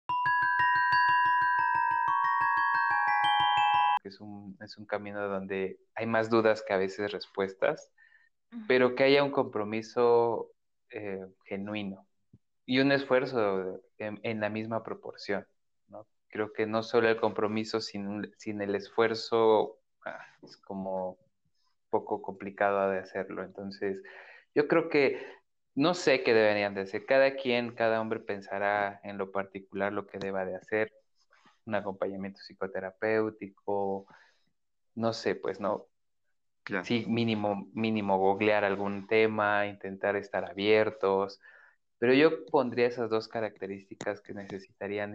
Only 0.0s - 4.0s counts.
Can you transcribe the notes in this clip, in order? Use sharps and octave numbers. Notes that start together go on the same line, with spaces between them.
B5
B5 G#6
G6
B5 A#6
G6
B5 G#6
B5
B5
G6
A#5
A#5
A#5
C#6
C#6 A#6
A#5 G#6
C#6 G#6
A#5 G6
G#5 G#6
G#5 B6
G#5 G7
B5 G7
G#5 E7
B5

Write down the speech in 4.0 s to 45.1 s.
que es un, es un camino donde hay más dudas que a veces respuestas, pero que haya un compromiso eh, genuino y un esfuerzo en, en la misma proporción, ¿no? Creo que no solo el compromiso sin, sin el esfuerzo ah, es como poco complicado de hacerlo. Entonces, yo creo que no sé qué deberían de hacer. Cada quien, cada hombre pensará en lo particular lo que deba de hacer. Un acompañamiento psicoterapéutico, no sé, pues no, Claro. sí, mínimo, mínimo googlear algún tema, intentar estar abiertos, pero yo pondría esas dos características que necesitarían